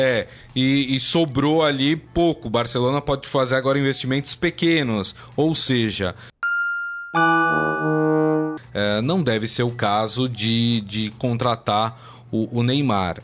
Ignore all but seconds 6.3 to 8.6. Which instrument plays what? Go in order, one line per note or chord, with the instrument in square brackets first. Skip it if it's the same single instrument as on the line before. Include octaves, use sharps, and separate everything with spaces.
[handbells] F6
[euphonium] E3 [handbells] G#5 D6 F#6
[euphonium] D#2
D#3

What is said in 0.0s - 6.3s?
É, e, e sobrou ali pouco. Barcelona pode fazer agora investimentos pequenos, ou seja,